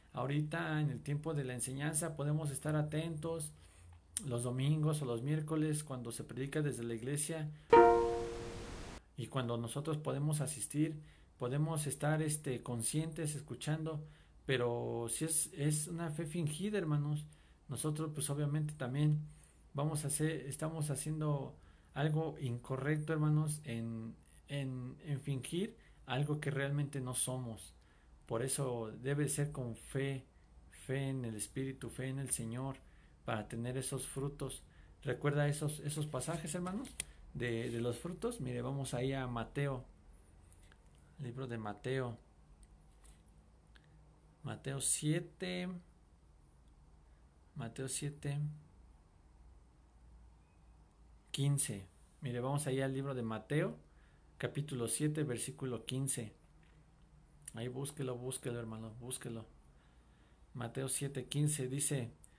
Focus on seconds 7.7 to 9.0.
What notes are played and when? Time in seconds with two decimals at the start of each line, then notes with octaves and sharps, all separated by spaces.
7.73 F4 A#4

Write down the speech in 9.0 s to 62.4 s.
y cuando nosotros podemos asistir, podemos estar este conscientes escuchando, pero si es, es una fe fingida, hermanos, nosotros pues obviamente también vamos a hacer, estamos haciendo algo incorrecto, hermanos, en, en, en fingir algo que realmente no somos. Por eso debe ser con fe, fe en el Espíritu, fe en el Señor, para tener esos frutos ¿Recuerda esos, esos pasajes, hermanos? De, de los frutos. Mire, vamos ahí a Mateo. Libro de Mateo. Mateo 7. Mateo 7. 15. Mire, vamos ahí al libro de Mateo, capítulo 7, versículo 15. Ahí búsquelo, búsquelo, hermano, búsquelo. Mateo 7, 15 dice,